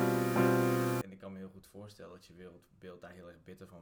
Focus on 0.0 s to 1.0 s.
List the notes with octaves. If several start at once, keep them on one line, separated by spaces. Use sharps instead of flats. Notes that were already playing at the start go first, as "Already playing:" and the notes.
Already playing: B2 G3 C4 F4
B2 G3 C4 F4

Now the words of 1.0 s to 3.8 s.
En ik kan me heel goed voorstellen dat je wereldbeeld daar heel erg bitter van